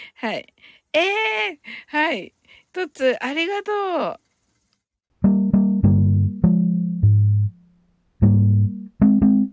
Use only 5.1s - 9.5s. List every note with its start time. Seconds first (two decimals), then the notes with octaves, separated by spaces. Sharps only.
5.24 G3 A#3
5.53 G3 A#3
5.83 G2 D3 G3 A#3
6.44 F3 G#3
7.03 G#2
8.22 G#2 G3 A#3
9.01 G#3 C4
9.22 G#3 C4